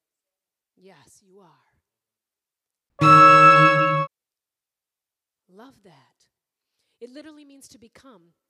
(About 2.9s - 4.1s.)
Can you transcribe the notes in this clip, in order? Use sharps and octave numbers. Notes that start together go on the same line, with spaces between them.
D#3 C#5 E6